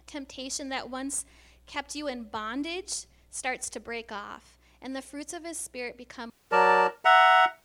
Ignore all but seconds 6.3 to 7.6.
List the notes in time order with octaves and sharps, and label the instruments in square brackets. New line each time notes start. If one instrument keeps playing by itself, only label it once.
[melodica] F#3 A#4 D5 A5
E5 F#5 A#5